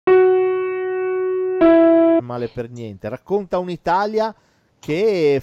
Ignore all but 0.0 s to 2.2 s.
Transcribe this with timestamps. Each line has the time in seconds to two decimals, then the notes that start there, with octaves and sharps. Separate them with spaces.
0.07 F#4
1.61 E4